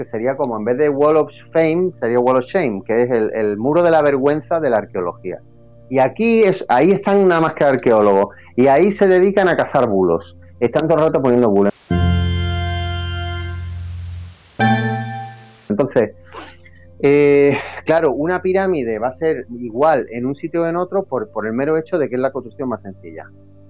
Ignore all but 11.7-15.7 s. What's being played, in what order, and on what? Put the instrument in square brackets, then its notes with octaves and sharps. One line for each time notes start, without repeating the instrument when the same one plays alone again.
[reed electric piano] C2 F2 [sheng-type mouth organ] F4 F5 G6
[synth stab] A#2 A3 G5 A6